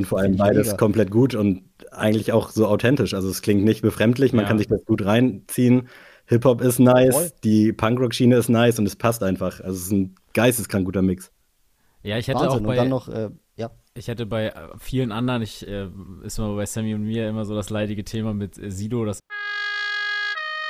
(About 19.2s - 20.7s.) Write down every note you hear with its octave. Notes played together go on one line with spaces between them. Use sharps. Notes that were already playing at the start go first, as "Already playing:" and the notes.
G#4
D#5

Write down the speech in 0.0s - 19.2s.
Und vor allem beides mega. komplett gut und eigentlich auch so authentisch. Also, es klingt nicht befremdlich, man ja. kann sich das gut reinziehen. Hip-Hop ist nice, Voll. die Punkrock-Schiene ist nice und es passt einfach. Also, es ist ein geisteskrank guter Mix. Ja, ich hätte Wahnsinn. auch bei, und dann noch, äh, ja. Ich hätte bei äh, vielen anderen, ich äh, ist immer bei Sammy und mir immer so das leidige Thema mit äh, Sido, dass